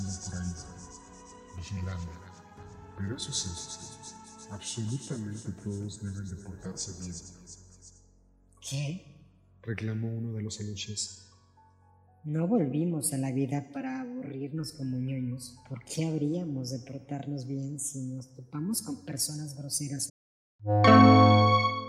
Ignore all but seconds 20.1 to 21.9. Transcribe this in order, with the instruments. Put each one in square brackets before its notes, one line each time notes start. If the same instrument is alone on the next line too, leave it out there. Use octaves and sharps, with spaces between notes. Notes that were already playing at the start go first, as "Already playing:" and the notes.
[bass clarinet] G#2
[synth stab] A3 C4 [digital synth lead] C#6